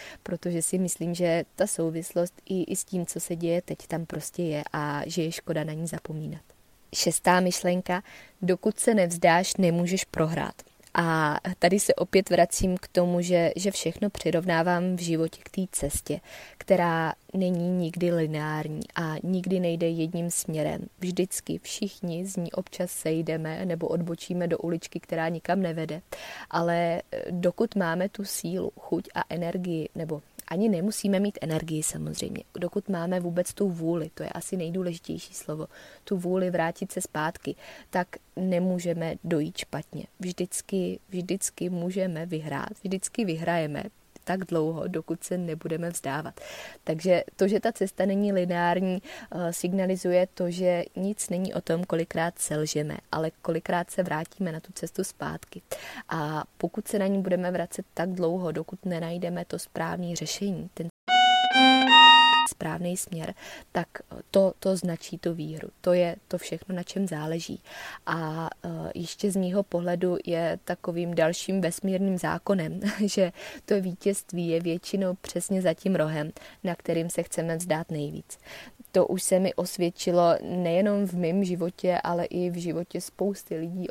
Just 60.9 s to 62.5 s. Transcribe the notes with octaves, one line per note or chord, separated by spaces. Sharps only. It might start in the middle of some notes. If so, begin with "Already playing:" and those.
F#5
C4 G5
A#5 D#6